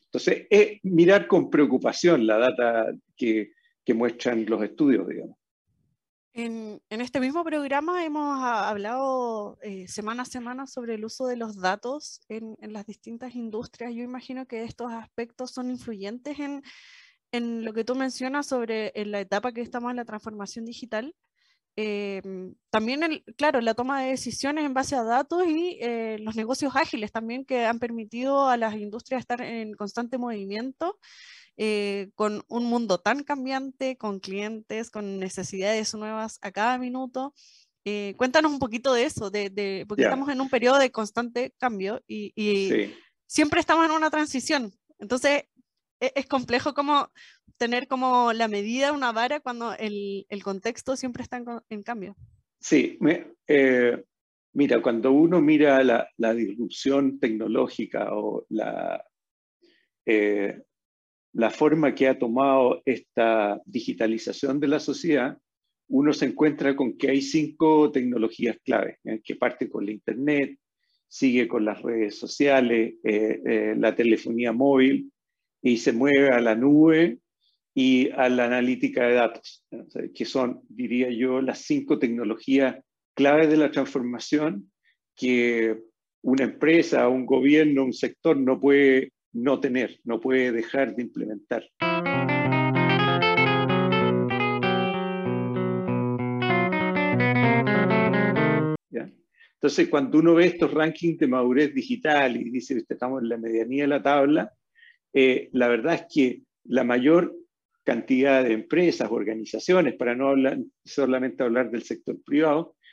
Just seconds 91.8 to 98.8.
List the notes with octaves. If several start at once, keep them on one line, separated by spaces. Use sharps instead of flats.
F3 E4
C#4
C3
D4
C3
D#4
F3 D#4
G4
G#4
F3
A4
C3 A4
G#4
F#3 G#4
A4
B2
B2 G4
G#4
F#3 G4
F#3
B2
F#3
B2
B2
F#4
F#3 F4
D#4
F#3
D4
B2
B3
B3
C3 A#3
G#3
F#3
A3
C3
G#3
D#3 A3